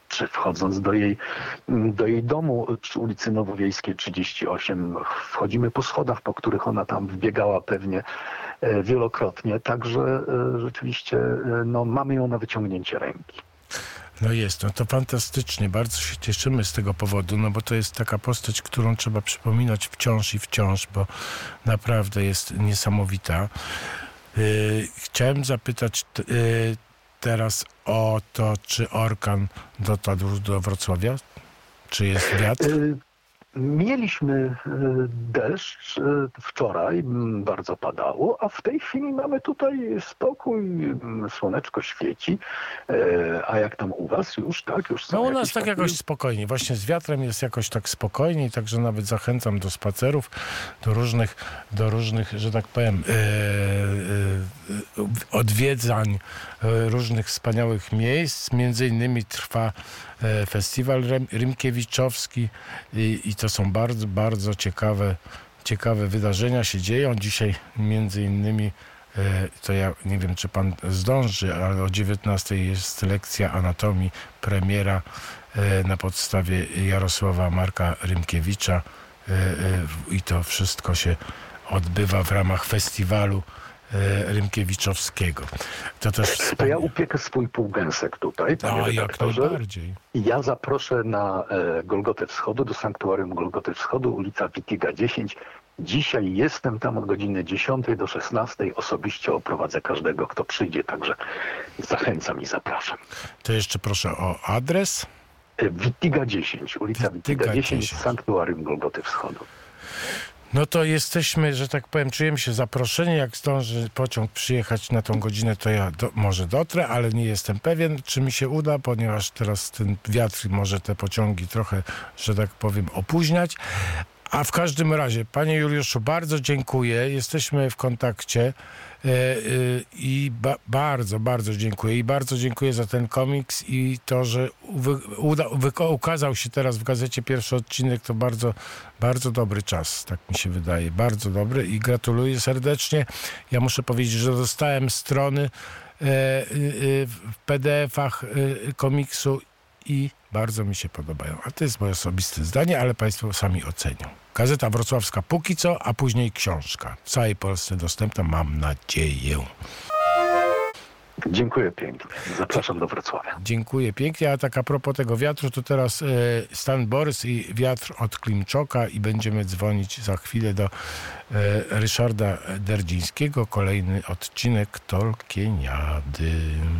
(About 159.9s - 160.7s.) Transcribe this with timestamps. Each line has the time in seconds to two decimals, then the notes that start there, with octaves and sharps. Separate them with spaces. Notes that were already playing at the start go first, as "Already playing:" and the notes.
Already playing: D#5
159.99 F5
160.17 F4
160.33 C5
160.51 A4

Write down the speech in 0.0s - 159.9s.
Czy wchodząc do jej, mm, do jej domu przy ulicy Nowowiejskiej 38, wchodzimy po schodach, po których ona tam wbiegała pewnie e, wielokrotnie. Także e, rzeczywiście e, no, mamy ją na wyciągnięcie ręki. No jest, no to fantastycznie. Bardzo się cieszymy z tego powodu, no bo to jest taka postać, którą trzeba przypominać wciąż i wciąż, bo naprawdę jest niesamowita. Yy, chciałem zapytać yy, teraz o to, czy Orkan dotarł do Wrocławia? Czy jest wiatr? Yy, Mieliśmy e, deszcz e, wczoraj, bardzo padało, a w tej chwili mamy tutaj spokój, słoneczko świeci. E, a jak tam u was już, tak? Już no u nas tak jakoś spokojnie. Właśnie z wiatrem jest jakoś tak spokojniej, także nawet zachęcam do spacerów, do różnych, do różnych, że tak powiem, odwiedzań różnych wspaniałych miejsc. Między innymi trwa festiwal Rymkiewiczowski i, i to są bardzo, bardzo ciekawe ciekawe wydarzenia się dzieją. Dzisiaj między innymi e, to ja nie wiem, czy pan zdąży, ale o 19 jest lekcja anatomii, premiera e, na podstawie Jarosława Marka Rymkiewicza e, i to wszystko się odbywa w ramach festiwalu Rymkiewiczowskiego. To też... To ja upiekę swój półgęsek tutaj, A, jak najbardziej. Ja zaproszę na Golgotę Wschodu, do sanktuarium Golgoty Wschodu, ulica Witiga 10, Dzisiaj jestem tam od godziny 10 do 16. Osobiście oprowadzę każdego, kto przyjdzie, także zachęcam i zapraszam. To jeszcze proszę o adres. E, Wittiga 10, ulica Wittiga 10, 10. Sanktuarium Golgoty Wschodu. No to jesteśmy, że tak powiem, czujemy się zaproszeni. Jak zdąży pociąg przyjechać na tą godzinę, to ja do, może dotrę, ale nie jestem pewien, czy mi się uda, ponieważ teraz ten wiatr może te pociągi trochę, że tak powiem, opóźniać. A w każdym razie, panie Juliuszu, bardzo dziękuję. Jesteśmy w kontakcie e, e, i ba bardzo, bardzo dziękuję. I bardzo dziękuję za ten komiks i to, że ukazał się teraz w gazecie pierwszy odcinek, to bardzo, bardzo dobry czas, tak mi się wydaje. Bardzo dobry i gratuluję serdecznie. Ja muszę powiedzieć, że dostałem strony e, w PDF-ach komiksu i bardzo mi się podobają. A to jest moje osobiste zdanie, ale Państwo sami ocenią. Gazeta Wrocławska póki co, a później książka. W całej Polsce dostępna, mam nadzieję.